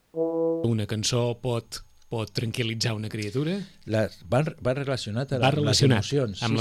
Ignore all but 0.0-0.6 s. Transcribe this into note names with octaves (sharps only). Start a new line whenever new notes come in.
E3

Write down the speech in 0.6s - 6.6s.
una cançó pot, pot tranquil·litzar una criatura? Les, va, va relacionat Va les relacionat emocions amb